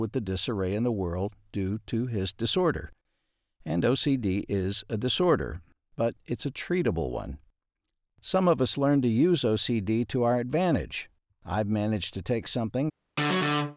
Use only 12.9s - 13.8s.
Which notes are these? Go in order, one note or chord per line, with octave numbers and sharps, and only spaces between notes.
D3
F#3
D3